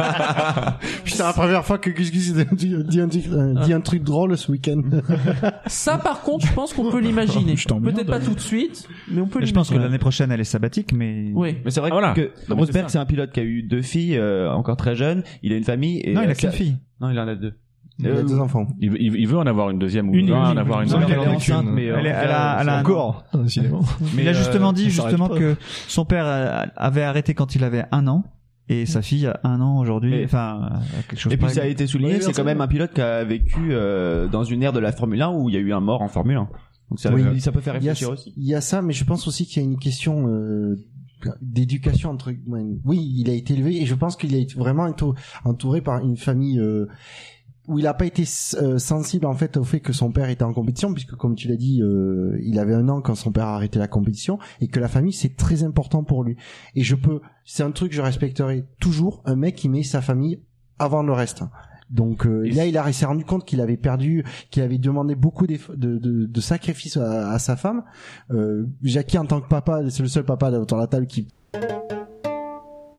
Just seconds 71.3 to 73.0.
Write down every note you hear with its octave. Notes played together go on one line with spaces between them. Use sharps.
G#3
A#3
G#3
G#3
D4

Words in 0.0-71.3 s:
Putain, la première fois que Gus Gus dit, dit un, truc- euh, dit un truc drôle ce week-end. Ça, par contre, je pense qu'on peut l'imaginer. Peut-être pas tout de suite, mais on peut Je pense que l'imaginer. l'année prochaine, elle est sabbatique, mais. Oui. Mais c'est vrai Ah, voilà. que Rosberg, c'est un pilote qui a eu deux filles, euh, encore très jeune. Il a une famille. Et Non, il a qu'une fille. Non, il en a deux. Il a deux enfants. Il, veut- il veut- il veut en avoir une deuxième ou Une, il veut en avoir une deuxième. Elle est enceinte, mais, euh, Elle, est- elle a, elle a un Encore, décidément. Mais il a Mais, justement euh, dit justement que son père euh, avait arrêté quand il avait un an et sa fille a un an aujourd'hui. Et- Enfin, euh, quelque chose. Et puis pareil. ça a été souligné, c'est quand même un pilote qui a vécu euh, dans une ère de la Formule 1 où il y a eu un mort en Formule 1. Donc ça, Oui. ça peut faire Il y a- réfléchir aussi. Il y a ça, mais je pense aussi qu'il y a une question euh, d'éducation entre. Oui, il a été élevé et je pense qu'il a été vraiment entou- entouré par une famille euh, où il n'a pas été euh, sensible en fait au fait que son père était en compétition, puisque comme tu l'as dit, euh, il avait un an quand son père a arrêté la compétition et que la famille c'est très important pour lui. Et je peux, c'est un truc que je respecterai toujours un mec qui met sa famille avant le reste. Donc euh, là, il a- il s'est rendu compte qu'il avait perdu, qu'il avait demandé beaucoup de, de, de sacrifices à, à sa femme. Euh, Jackie, en tant que papa, c'est le seul papa autour de la table qui.